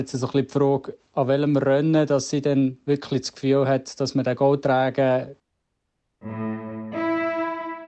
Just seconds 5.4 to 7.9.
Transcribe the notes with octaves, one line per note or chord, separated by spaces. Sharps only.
A2
E4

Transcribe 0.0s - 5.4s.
jetzt so ein bisschen die Frage, an welchem Rennen, dass sie dann wirklich das Gefühl hat, dass wir den Goldregen